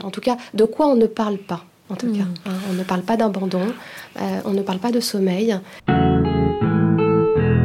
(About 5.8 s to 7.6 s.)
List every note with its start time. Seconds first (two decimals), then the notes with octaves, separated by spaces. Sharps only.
5.88 E2 C#3 F#3 A3 F#4
6.25 G#4
6.61 A2 E3 G#3
6.98 A4
7.35 E2 B2 G#3